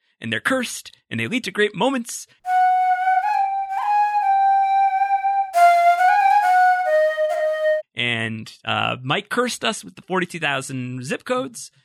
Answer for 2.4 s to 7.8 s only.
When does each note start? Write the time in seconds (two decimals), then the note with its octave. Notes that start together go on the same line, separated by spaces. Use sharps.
2.46 F#5
3.23 G#5
3.34 G5
3.69 G5
3.78 C6
3.83 G#5
4.21 G5
5.54 F5
5.98 F#5
6.09 G#5
6.21 G5
6.31 G#5
6.42 F#5
6.85 D#5
7.29 F5
7.34 D#5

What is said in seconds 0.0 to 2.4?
and they're cursed and they lead to great moments.